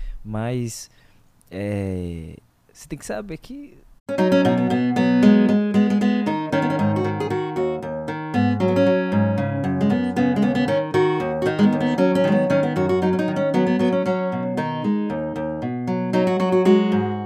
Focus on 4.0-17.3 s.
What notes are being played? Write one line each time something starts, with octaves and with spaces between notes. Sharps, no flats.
C#4
F#3 D#4
C#4
B2 D#4
B3
B2 B3
F#3 B3
G#3
G#3
G#3 B3
G#3
G#3 B3
D#3 D#4
D#3 C#4
B3
C#4
G#2 D#4
F#4
D#3
G#4
D#3 F#4
D#2 F#4
D#2
D#3
G#2 B3
F#3 C#4
B3
C#4
F#3
G#2
C#3
F#2
G#3
F#2 B3
C#3 B3
G#3
D#2 B3
B3
D#3 C#4
D#3 F#4
D#2
F#4
D#3 D#4
G#3
B3
D#2
B3
F#3 C#4
C#4
D#3 G#3
B3
D#3 C#4
B3
F#2 F#4
F#4
F#3 D#4
C#4
D#4
D#3
C#4
F#3 B3
B3
F#3 B3
C#4
F#3 C#4
B2
D#3 D#4
G#3
D#2
D#2
B2
F#3
F#3 D#4
F#4
F#3 F#4
F#4
G#3 F#4
G#2